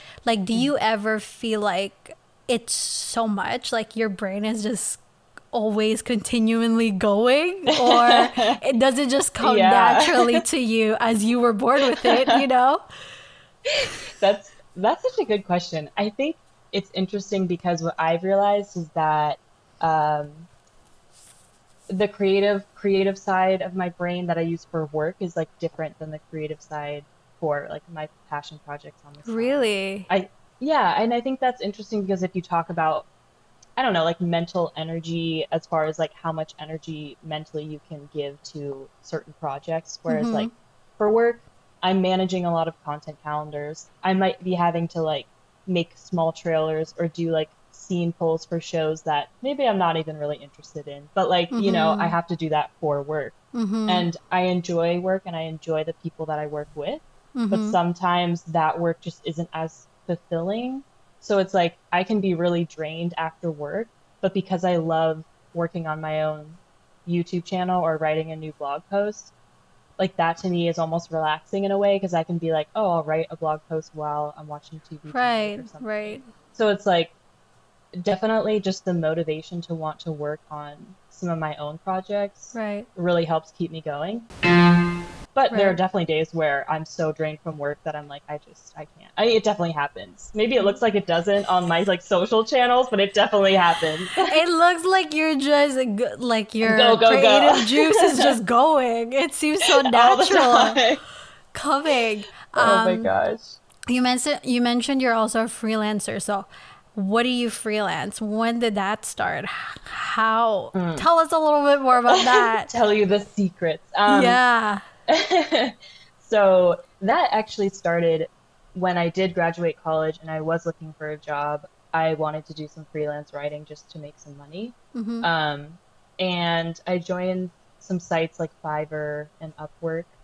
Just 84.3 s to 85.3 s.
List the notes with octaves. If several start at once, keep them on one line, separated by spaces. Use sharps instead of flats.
F3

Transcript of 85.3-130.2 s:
But there are definitely days where I'm so drained from work that I'm like, I just, I can't. I mean, it definitely happens. Maybe it looks like it doesn't on my like social channels, but it definitely happens. it looks like you're just like your Go, go, go. creative juice is just going it seems so natural coming oh my Um, gosh. You mentioned you mentioned you're also a freelancer. So, what do you freelance? When did that start? How? Mm. Tell us a little bit more about that. Tell you the secrets. Um, yeah. so that actually started when I did graduate college and I was looking for a job. I wanted to do some freelance writing just to make some money. Mm-hmm. Um, and I joined some sites like Fiverr and Upwork